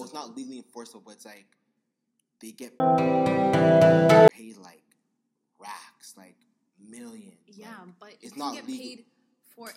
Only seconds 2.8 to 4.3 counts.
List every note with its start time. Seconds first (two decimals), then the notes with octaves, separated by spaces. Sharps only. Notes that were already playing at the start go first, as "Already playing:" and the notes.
Already playing: E3 C4
2.98 G3
3.26 G3
3.53 E3
3.81 E3
4.09 E3 A4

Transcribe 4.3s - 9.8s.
paid like racks, like millions. Yeah, like, but it's you not get legal. paid for